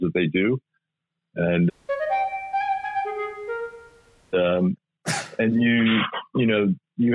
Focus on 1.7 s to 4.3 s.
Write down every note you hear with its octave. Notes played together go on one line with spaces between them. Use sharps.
C#5
D#5
G5
G5
G#5
G5
G#5
G5
G#4
G#4
A#4